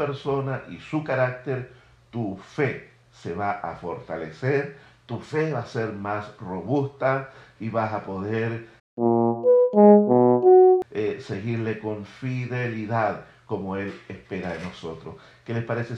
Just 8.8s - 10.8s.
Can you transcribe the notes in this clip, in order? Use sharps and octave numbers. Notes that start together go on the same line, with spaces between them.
A#2
B4
G#3
B2
F#4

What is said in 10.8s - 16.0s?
eh, seguirle con fidelidad como Él espera de nosotros. ¿Qué les parece